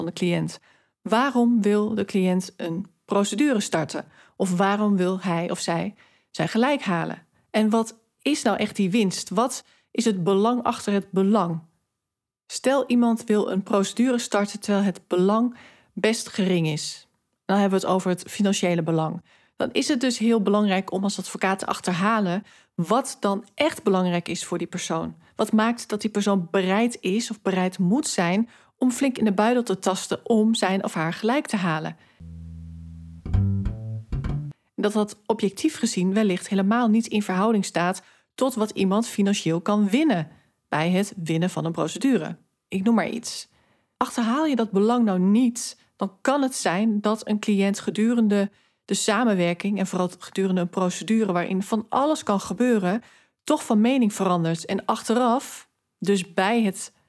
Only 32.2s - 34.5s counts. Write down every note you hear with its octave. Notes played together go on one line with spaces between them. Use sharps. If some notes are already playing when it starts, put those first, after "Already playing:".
Already playing: E2
E2
G2
A2
C3
E3
D3